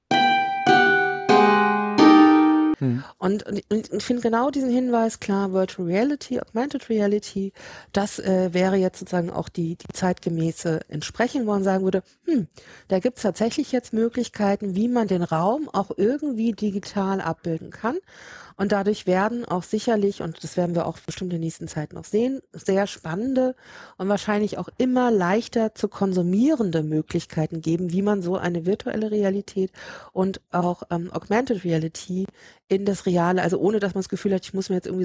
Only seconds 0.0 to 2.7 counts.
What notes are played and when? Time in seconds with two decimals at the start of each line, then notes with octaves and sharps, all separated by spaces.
0.11 G5 B5
0.66 G4 F#5
1.29 G#3 G4 F#5
1.98 D#4 G4 A4 A#4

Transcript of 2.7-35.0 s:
Mhm. Und, und, und ich finde genau diesen Hinweis, klar, Virtual Reality, Augmented Reality, das äh, wäre jetzt sozusagen auch die, die zeitgemäße Entsprechung, wo man sagen würde, hm, da gibt es tatsächlich jetzt Möglichkeiten, wie man den Raum auch irgendwie digital abbilden kann. Und dadurch werden auch sicherlich, und das werden wir auch bestimmt in der nächsten Zeit noch sehen, sehr spannende und wahrscheinlich auch immer leichter zu konsumierende Möglichkeiten geben, wie man so eine virtuelle Realität und auch ähm, Augmented Reality in das Reale, also ohne dass man das Gefühl hat, ich muss mir jetzt irgendwie